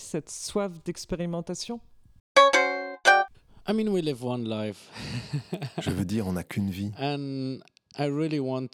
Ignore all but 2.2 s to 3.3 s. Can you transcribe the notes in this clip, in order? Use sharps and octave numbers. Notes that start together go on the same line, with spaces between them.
C#4 C#5
C#4 F#4 C5
G#3 F#4 D5 G5